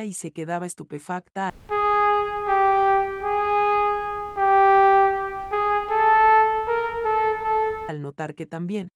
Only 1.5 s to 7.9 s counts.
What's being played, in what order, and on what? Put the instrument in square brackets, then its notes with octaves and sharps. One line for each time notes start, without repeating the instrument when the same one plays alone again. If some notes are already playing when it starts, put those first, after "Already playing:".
[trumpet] G#4
G4
G#4
G4
G#4
A4
A#4
A4
A4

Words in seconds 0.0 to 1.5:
y se quedaba estupefacta